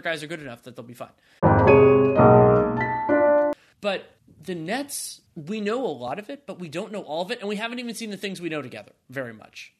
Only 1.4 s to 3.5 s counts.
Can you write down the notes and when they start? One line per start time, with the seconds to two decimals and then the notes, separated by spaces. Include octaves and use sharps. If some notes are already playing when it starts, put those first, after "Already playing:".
1.43 G#1 F2 G#2 G5
1.65 C3 G#3 G#4 C#5 D#7
2.15 B1 G#3 A#3 D#5
2.77 A5 B6
3.09 D4 F4 D5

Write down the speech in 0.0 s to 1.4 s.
guys are good enough that they'll be fine.